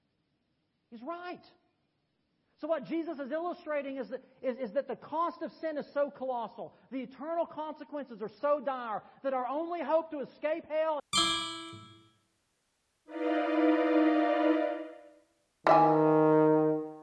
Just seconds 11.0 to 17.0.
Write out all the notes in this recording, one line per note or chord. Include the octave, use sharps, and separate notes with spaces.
E4 C6 D6
D#4 E4 B4 D5 D#5 F5
D#3 E3 E5 G#5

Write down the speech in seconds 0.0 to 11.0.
He's right. So what Jesus is illustrating is that, is, is that the cost of sin is so colossal, the eternal consequences are so dire, that our only hope to escape hell